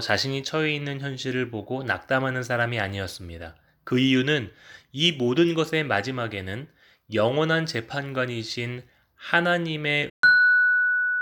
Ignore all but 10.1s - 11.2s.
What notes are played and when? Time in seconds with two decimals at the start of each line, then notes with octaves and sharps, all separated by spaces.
10.23 F#6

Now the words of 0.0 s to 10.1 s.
자신이 처해 있는 현실을 보고 낙담하는 사람이 아니었습니다. 그 이유는 이 모든 것의 마지막에는 영원한 재판관이신 하나님에